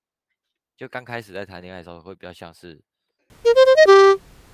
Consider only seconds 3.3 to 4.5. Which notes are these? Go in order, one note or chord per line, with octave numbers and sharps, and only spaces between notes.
A#4
C5
C5
D#5
G4